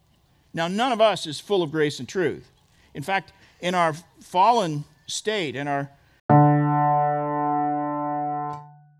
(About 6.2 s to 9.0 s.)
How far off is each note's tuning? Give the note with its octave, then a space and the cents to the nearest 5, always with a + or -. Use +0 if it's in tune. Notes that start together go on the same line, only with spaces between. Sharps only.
D3 +5